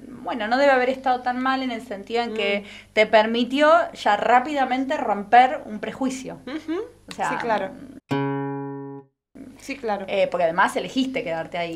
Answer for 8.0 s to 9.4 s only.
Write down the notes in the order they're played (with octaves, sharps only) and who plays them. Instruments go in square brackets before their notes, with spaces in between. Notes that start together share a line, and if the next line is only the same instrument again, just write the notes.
[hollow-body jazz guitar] C#3